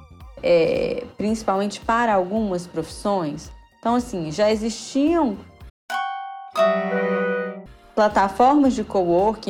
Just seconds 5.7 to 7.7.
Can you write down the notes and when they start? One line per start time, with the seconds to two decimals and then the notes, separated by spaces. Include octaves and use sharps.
5.90 F#5 G5 C#6
6.55 F#3 G3 F#4 E5 D#6
6.92 B4 D#5